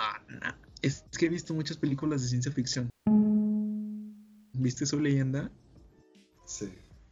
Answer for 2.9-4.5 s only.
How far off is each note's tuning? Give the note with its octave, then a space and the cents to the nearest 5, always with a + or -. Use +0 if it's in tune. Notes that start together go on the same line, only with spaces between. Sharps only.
G#3 +35